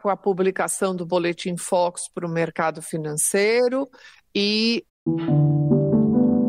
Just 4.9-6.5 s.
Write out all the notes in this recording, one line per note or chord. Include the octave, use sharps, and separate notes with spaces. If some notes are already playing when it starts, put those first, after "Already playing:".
E3
D3
G3
A3
B3